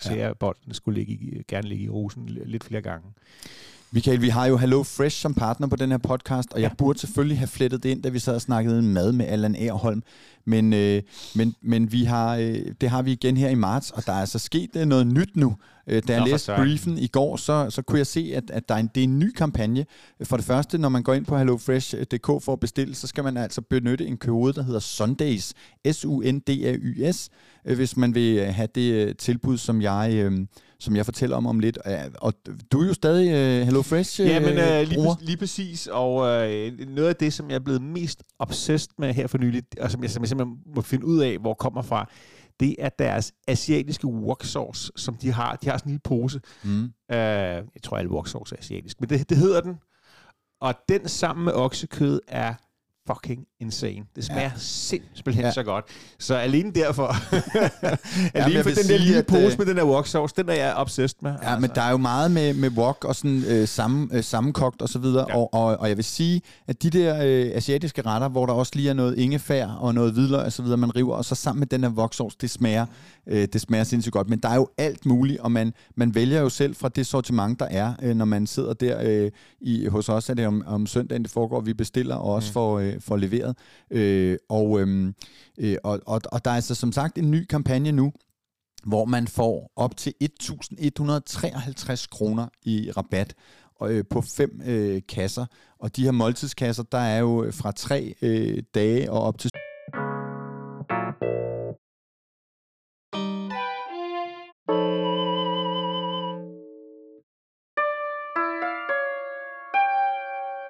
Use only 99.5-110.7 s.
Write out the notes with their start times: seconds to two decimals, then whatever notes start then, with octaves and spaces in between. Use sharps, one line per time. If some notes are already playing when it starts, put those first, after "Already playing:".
99.54 C#5 D5
99.93 C#3 G#3 B3 C#4
100.90 A#2 F#3 E4 F4 A4
101.22 A#1 E5
103.13 G3 D#4
103.50 B4 G5 A5
103.90 F4
104.69 F3 D#4 A4 C#5 B5
107.77 D5
108.36 E4
108.62 F5
108.89 C#5
109.74 G5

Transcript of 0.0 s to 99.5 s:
Så Ja. ja. bolden skulle ligge i, gerne ligge i rosen li- lidt flere gange. Michael, vi har jo Hello Fresh som partner på den her podcast, og jeg Ja. burde selvfølgelig have flettet det ind, da vi sad og snakkede mad med Allan Aarholm. Men, øh, men, men vi har, øh, det har vi igen her i marts, og der er altså sket øh, noget nyt nu. Øh, da jeg Nå, læste briefen i går, så, så kunne jeg se, at, at der er en, det er en ny kampagne. For det første, når man går ind på hellofresh.dk for at bestille, så skal man altså benytte en kode, der hedder Sundays, S-U-N-D-A-Y-S, øh, hvis man vil øh, have det øh, tilbud, som jeg, øh, som jeg fortæller om om lidt. Øh, Og du er jo stadig øh, HelloFresh Ja, men øh, lige, præ- lige præcis, og øh, noget af det, som jeg er blevet mest obsessed med her for nylig, og som jeg, som jeg simpelthen må finde ud af, hvor kommer fra, det er deres asiatiske wok sauce, som de har. De har sådan en lille pose. Mm. Øh, jeg tror, alle wok sauce er asiatisk, men det, det hedder den. Og den sammen med oksekød er fucking insane. Det smager ja. simpelthen Ja. ja. så godt. Så alene derfor, alene for vil den der lille pose øh, med den der wok sauce, den er jeg obsessed med. Ja, men der er jo meget med, med wok og sådan øh, sammen, øh, sammenkogt og så videre, Ja. og, og, og jeg vil sige, at de der øh, asiatiske retter, hvor der også lige er noget ingefær og noget hvidløg og så videre, man river, og så sammen med den her voksovs, det smager, øh, det smager sindssygt godt. Men der er jo alt muligt, og man, man vælger jo selv fra det sortiment, der er, øh, når man sidder der øh, i, hos os, er det om, om søndagen, det foregår, vi bestiller og også mm. får, øh, får leveret. Øh, og, øhm, øh, og, og, og der er altså som sagt en ny kampagne nu, hvor man får op til 1.153 kroner i rabat øh, på fem øh, kasser. Og de her måltidskasser, der er jo øh, fra tre øh, dage og op til